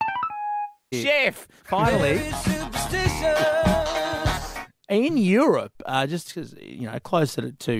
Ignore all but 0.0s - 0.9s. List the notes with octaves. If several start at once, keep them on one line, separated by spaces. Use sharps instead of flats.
A5
G5
B5
E6
G#5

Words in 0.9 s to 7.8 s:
here. chef. Finally, in Europe, uh, just 'cause, you know closer to, to